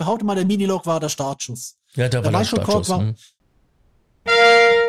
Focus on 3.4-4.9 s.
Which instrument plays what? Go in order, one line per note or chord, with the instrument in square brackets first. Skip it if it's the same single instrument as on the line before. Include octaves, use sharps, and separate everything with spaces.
[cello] A#4 [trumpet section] F5